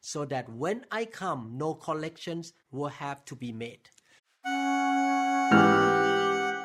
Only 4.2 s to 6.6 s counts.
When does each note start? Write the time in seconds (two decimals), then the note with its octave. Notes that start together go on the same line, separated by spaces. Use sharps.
4.45 C#4 F#5
5.51 G#2 E3 G4 F6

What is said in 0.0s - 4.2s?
so that when I come, no collections will have to be made.